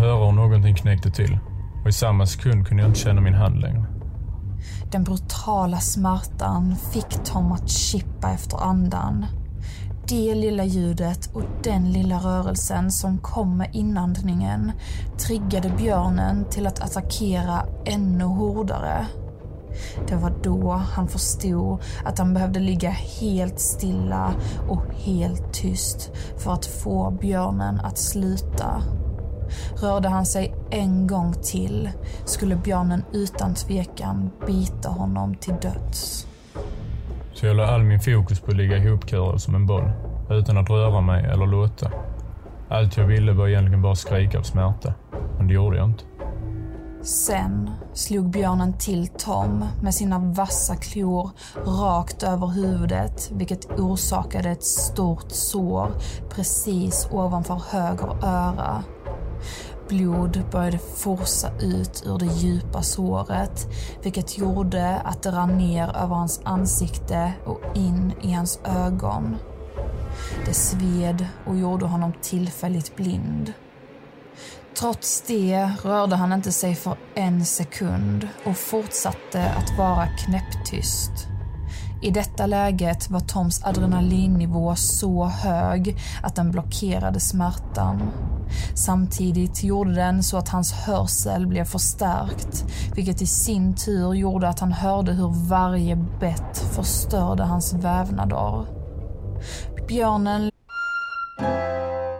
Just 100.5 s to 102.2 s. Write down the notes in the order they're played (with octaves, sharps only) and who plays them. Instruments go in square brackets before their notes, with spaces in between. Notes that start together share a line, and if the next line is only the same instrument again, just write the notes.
[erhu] F6
[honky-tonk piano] F2 [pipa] E3 G#5 [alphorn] C4 [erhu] E5